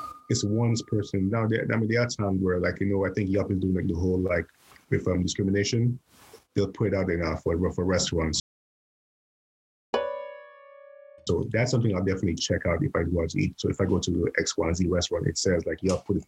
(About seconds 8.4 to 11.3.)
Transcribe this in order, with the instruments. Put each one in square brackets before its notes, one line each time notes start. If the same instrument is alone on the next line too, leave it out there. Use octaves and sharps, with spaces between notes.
[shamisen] B4 [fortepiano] C#5 D5